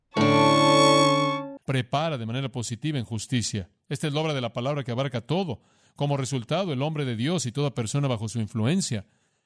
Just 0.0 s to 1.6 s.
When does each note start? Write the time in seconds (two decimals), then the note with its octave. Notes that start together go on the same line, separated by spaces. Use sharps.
0.17 A2 D3 C#4 D4 A5 C#6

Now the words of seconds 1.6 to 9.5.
prepara de manera positiva en justicia. Esta es la obra de la palabra que abarca todo. Como resultado, el hombre de Dios y toda persona bajo su influencia